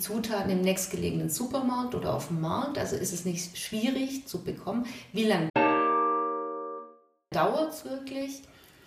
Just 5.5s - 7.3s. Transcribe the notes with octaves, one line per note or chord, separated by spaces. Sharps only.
A#3 D#4 G4 C#5 A5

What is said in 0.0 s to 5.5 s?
Zutaten im nächstgelegenen Supermarkt oder auf dem Markt? Also ist es nicht schwierig zu bekommen? Wie lange